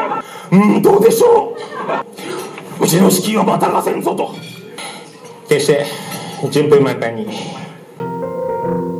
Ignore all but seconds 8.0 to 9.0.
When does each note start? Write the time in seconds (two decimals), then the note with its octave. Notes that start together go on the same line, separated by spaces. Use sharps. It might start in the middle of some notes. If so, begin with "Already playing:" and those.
Already playing: C3 F3 A#4
8.22 C5
8.35 B4
8.48 A#4
8.62 C3 F3 B4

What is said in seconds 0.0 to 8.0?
うんどうでしょう？うちの資金はまたがせんぞと。決して順風満帆に